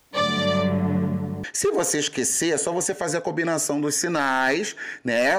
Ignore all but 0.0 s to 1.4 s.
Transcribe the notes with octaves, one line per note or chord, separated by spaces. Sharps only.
G2 D3 F#3 A3 D5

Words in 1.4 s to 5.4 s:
Se você esquecer, é só você fazer a combinação dos sinais, né?